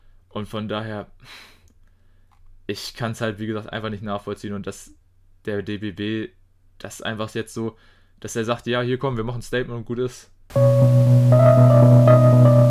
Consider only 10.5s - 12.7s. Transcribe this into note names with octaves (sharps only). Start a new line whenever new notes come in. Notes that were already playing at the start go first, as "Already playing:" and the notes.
B2 C#5
B2
B2
B2 D#5
E5
D#5
B2
D5
B2
B2 D#5
B2
D5